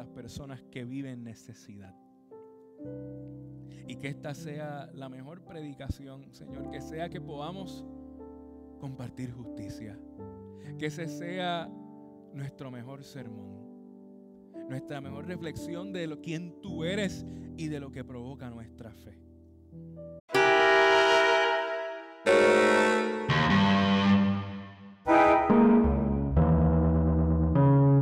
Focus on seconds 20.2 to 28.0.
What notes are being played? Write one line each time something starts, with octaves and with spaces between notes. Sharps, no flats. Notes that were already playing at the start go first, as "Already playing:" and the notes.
E4 G4 A#4 G#5 F#6 G6
G#2 A3 F#4 A#4 C#5
D#2
G2
D#4 E4 G#4 B4 E5 G5
G#3 A#3
C#2
D#2 E3
C#3